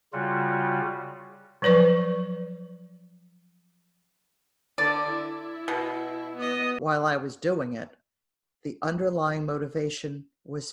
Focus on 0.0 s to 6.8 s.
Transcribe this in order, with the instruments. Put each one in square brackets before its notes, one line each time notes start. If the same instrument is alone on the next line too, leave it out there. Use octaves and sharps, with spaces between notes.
[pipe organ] C#3 G3 F4 F#4
[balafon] F3 F#3 B4 D5 C#6
[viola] D3 [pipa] D5
[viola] E4
[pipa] B2
[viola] B3 D#5